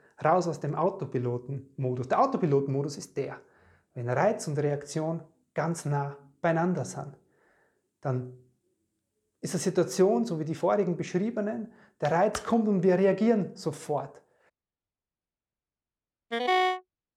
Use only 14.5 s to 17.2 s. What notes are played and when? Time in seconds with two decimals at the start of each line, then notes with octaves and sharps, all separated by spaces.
16.32 A#3
16.40 B3
16.47 F#4